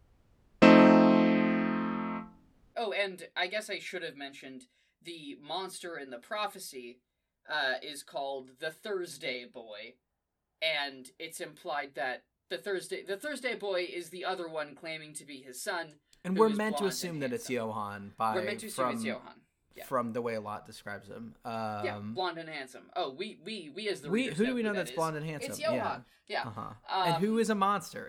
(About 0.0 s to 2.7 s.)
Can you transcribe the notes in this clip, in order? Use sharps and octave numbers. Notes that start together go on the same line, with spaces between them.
F3 A3 C4 D#4 E7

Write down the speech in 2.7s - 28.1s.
Oh, and I guess I should have mentioned the monster in the prophecy uh, is called the Thursday Boy, and it's implied that the Thursday the Thursday Boy is the other one claiming to be his son. And we're meant to assume that it's johan by We're meant to assume from, it's Johan. Yeah. from the way Lot describes him um yeah, blonde and handsome. Oh, we we we as the we who do we know that that's is. blonde and handsome It's Johan. Yeah. Uh-huh. Um, and who is a monster?